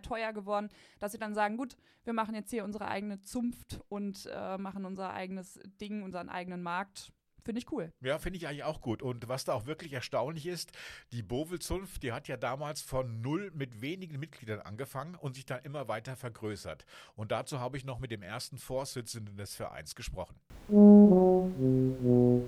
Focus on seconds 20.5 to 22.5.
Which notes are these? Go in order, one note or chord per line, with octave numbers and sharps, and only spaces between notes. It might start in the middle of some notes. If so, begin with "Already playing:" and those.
G#3
F#3
C3
B2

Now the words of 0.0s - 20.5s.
teuer geworden. Dass sie dann sagen, gut, wir machen jetzt hier unsere eigene Zunft und äh, machen unser eigenes Ding, unseren eigenen Markt. Finde ich cool. Ja, finde ich eigentlich auch gut. Und was da auch wirklich erstaunlich ist, die Bovel-Zunft, die hat ja damals von null mit wenigen Mitgliedern angefangen und sich dann immer weiter vergrößert. Und dazu habe ich noch mit dem ersten Vorsitzenden des Vereins gesprochen.